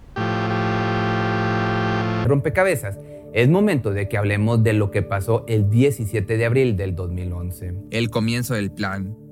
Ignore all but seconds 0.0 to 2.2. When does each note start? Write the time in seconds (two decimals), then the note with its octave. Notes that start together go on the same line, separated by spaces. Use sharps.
0.16 A2 F3 G4
0.50 G4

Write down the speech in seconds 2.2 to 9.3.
rompecabezas, es momento de que hablemos de lo que pasó el 17 de abril del 2011. El comienzo del plan.